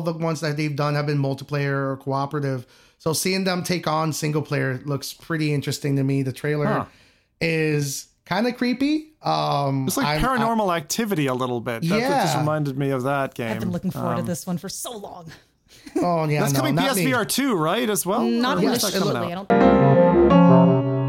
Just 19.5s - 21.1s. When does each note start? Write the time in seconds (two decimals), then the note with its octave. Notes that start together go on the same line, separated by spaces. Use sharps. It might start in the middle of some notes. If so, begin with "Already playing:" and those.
Already playing: C#3 F3 G3 A#3
19.61 C#2 C4
19.78 C#3
19.95 F3
20.13 C#2
20.30 F3 C#4
20.47 C3
20.64 C3
20.82 C3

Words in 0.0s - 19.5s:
the ones that they've done have been multiplayer or cooperative. So seeing them take on single player looks pretty interesting to me. The trailer Huh. Is kind of creepy. Um, It's like I'm- paranormal activity a little bit. That, that just reminded me of that game. I've been looking forward Um, to this one for so long. oh yeah, That's no, coming not me. PSVR 2, right, as well? Not Or when's initially, I don't